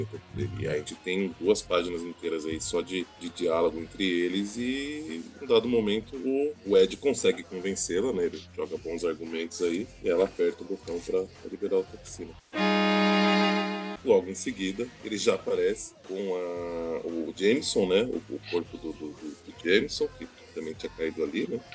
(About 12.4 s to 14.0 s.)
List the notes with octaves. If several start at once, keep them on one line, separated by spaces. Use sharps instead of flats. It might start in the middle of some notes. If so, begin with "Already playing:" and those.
G3 D#4 F4 G#4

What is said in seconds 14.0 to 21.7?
Logo em seguida, ele já aparece com a, o Jameson, né? O, o corpo do, do, do, Jameson, que também tinha caído ali, né?